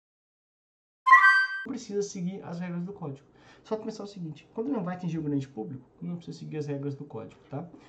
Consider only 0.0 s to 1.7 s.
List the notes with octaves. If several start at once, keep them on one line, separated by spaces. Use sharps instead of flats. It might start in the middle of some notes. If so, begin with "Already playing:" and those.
C6
B6
D6
G6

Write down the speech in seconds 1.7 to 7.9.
precisa seguir as regras do código. Só pensar o seguinte, quando não vai atingir o grande público, não precisa seguir as regras do código, tá?